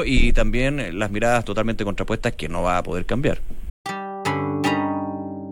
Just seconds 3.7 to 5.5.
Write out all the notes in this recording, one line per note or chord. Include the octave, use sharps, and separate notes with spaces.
G3 G4
G2 D3 C#4 B5
G3 C#4 D#4 A#5 B5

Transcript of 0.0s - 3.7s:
y también las miradas totalmente contrapuestas que no va a poder cambiar.